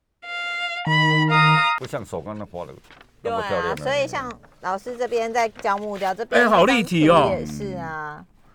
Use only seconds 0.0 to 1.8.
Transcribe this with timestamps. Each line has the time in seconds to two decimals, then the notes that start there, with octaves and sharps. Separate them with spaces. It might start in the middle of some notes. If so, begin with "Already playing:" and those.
0.25 F5
0.87 D#3 B5
1.29 F5 A#5 D#6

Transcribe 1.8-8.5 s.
不像手工那画的那对啊么漂亮，。所以像老师这边在教木雕，这边哎好立体哦也是啊。